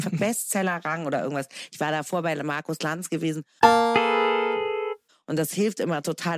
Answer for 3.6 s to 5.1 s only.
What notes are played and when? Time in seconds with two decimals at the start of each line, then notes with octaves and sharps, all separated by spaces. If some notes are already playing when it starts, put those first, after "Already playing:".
3.63 A#3 A5
3.96 G#4 A4 B4